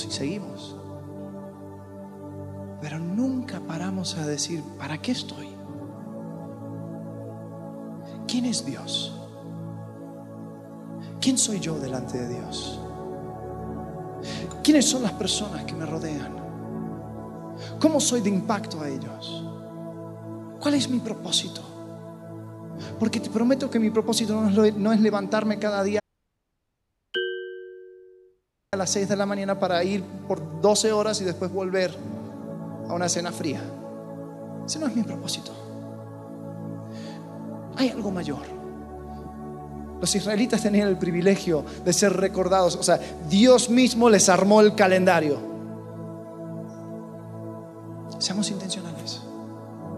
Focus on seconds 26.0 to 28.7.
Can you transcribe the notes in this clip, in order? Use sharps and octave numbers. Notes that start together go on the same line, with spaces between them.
F#4 A#4 G6 F#7 G7